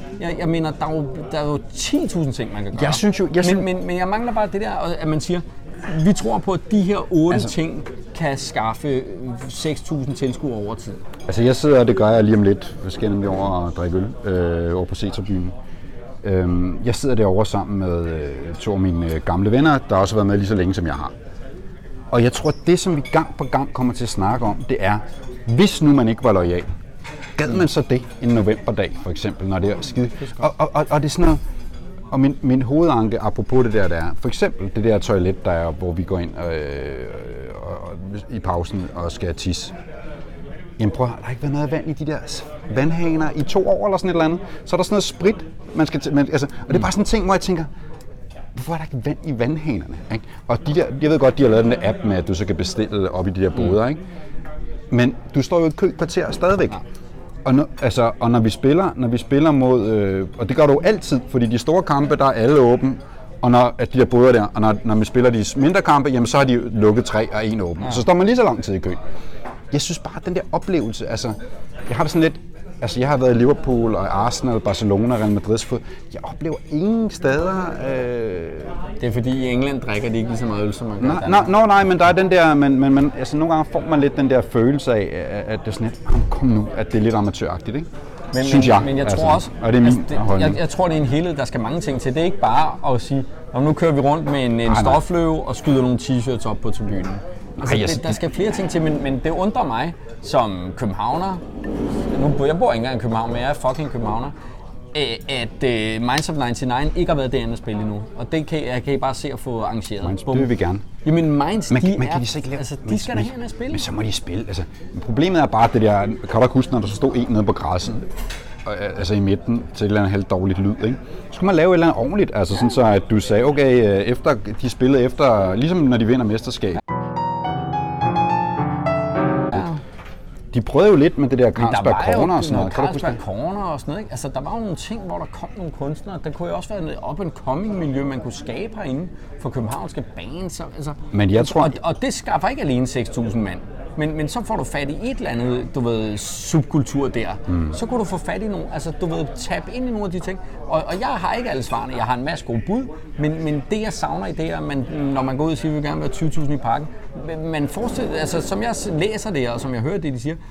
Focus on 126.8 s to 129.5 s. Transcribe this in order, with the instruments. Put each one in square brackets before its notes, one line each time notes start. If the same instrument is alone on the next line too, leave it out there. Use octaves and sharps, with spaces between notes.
[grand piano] E2 B2 F#3 B5
A#5
F#1 E2 C3 F#5
G#5
B1 G#5
A#2 F3
G#5
A5
F1 F2 D3
E5
C#2 C3 D#3 F#3